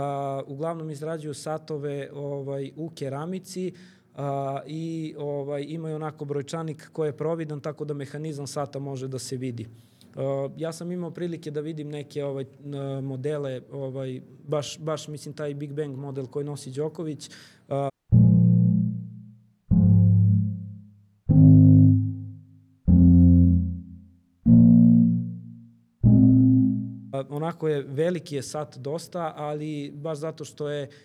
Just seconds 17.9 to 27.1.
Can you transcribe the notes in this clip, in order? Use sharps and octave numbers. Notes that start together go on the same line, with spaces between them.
A#2 F3 G#3
G#2 F3 G#3
G#2 D#3 C4
F2 F3 G#3 C4
A#2 F3 A#3
A#2 G#3 C4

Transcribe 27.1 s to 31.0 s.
onako je veliki je sat dosta, ali baš zato što je